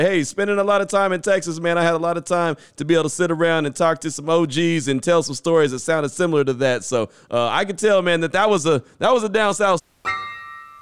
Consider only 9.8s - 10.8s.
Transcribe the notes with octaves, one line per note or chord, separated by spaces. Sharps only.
D6 E6 A#6 C7